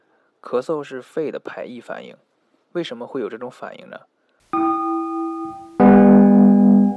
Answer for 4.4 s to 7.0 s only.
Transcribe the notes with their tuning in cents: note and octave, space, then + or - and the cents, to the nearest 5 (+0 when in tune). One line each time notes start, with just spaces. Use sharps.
E4 +0 G5 +0 D#6 -25
G3 +40 B3 +0 G#5 -35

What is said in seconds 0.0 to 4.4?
咳嗽是肺的排异反应，为什么会有这种反应呢？